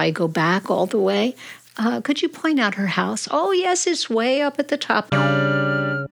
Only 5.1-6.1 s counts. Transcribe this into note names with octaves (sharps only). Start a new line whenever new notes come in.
C#3 G3 D4 F6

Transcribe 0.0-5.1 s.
I go back all the way. Uh, could you point out her house? Oh, yes, it's way up at the top